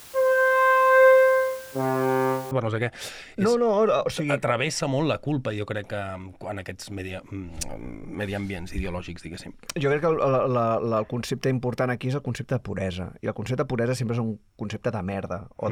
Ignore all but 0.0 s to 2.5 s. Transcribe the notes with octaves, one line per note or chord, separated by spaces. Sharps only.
C5
C3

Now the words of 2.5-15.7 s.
per no sé què. No, És- no, o sigui... Atravessa molt la culpa, jo crec, que quan aquests medi, mm, mediambients ideològics, diguéssim. Jo crec que el, la, la, la, el concepte important aquí és el concepte de puresa. I el concepte de puresa sempre és un concepte de merda o